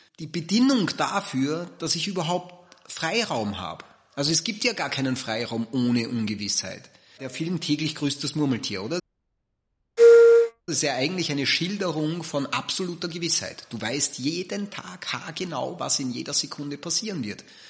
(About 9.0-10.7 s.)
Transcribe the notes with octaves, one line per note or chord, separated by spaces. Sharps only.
A#4